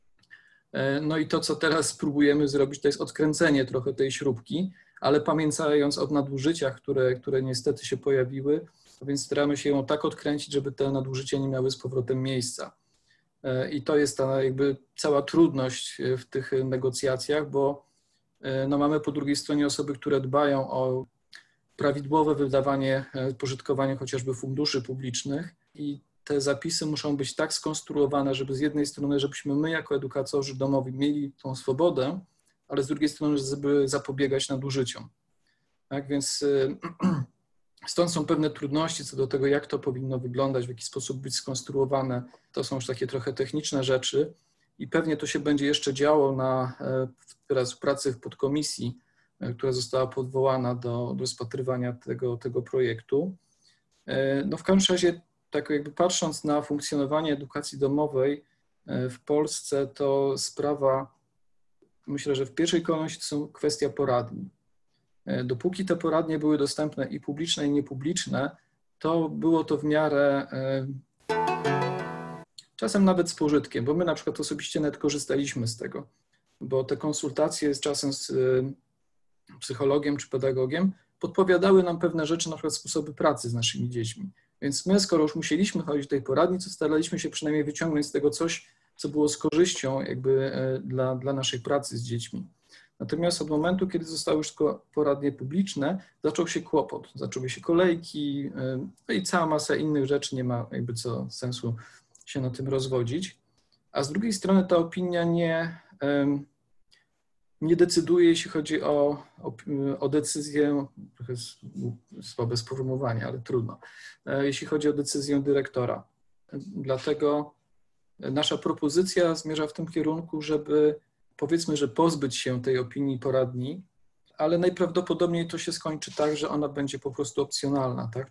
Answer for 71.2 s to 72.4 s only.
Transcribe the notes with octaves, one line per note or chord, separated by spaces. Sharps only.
E2 A4
F#4
C#3 F#3 A4
B4
E2